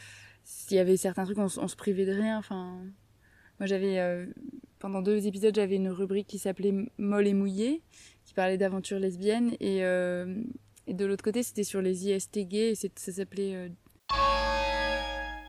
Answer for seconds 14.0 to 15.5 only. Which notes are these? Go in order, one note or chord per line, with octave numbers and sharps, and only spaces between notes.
G#1 D#4 C#5 F5 G#5 A5 C#6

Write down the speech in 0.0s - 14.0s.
S'il y avait certains trucs, on, se privait de rien. Enfin, moi j'avais euh, pendant deux épisodes, j'avais une rubrique qui s'appelait Molle et mouillée, qui parlait d'aventures lesbiennes. Et, euh, et de l'autre côté, c'était sur les IST gays, et ça s'appelait euh,